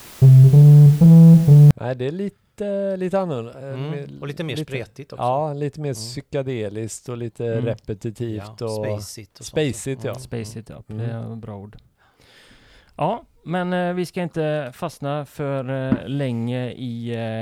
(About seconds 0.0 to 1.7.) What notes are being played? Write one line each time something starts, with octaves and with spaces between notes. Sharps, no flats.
C3
D3
E3
D3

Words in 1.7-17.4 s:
Nej, det är lite, lite annorlunda. eh, Mm. med- Och lite mer spretigt också. Ja, lite mer Mm. psykedeliskt och lite Mm. repetitivt. Ja, och spacigt och. Spacigt, ja. Mm. Up, Mm. det är bra ord. Ja, men eh, vi ska inte fastna för eh, länge i